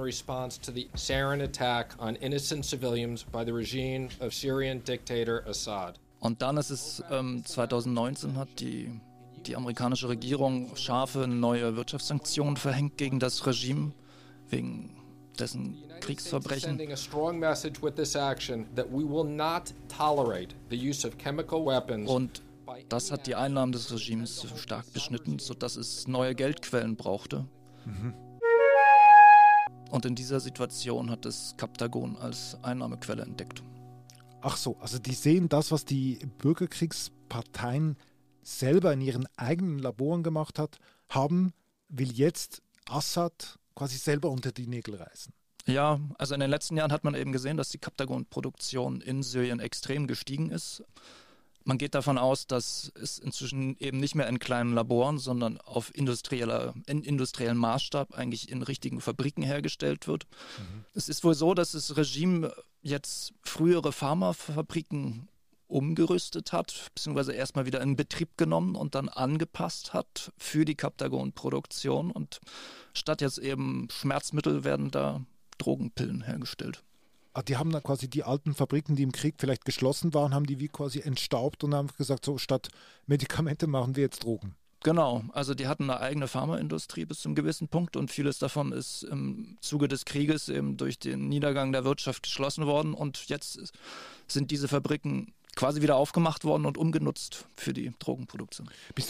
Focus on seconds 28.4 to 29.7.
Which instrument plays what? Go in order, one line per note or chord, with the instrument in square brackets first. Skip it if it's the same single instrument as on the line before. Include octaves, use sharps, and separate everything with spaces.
[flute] A#4
C#5
G#5